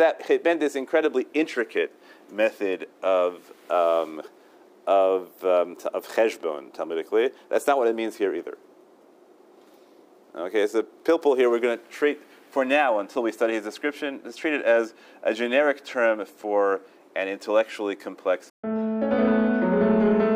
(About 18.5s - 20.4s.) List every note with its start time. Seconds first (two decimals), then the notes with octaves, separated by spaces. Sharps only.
18.63 A3
19.01 C#4
19.11 B3
19.18 A3
19.27 B3
19.62 F#3
19.72 G#3
19.81 A3
20.00 G#3
20.20 A3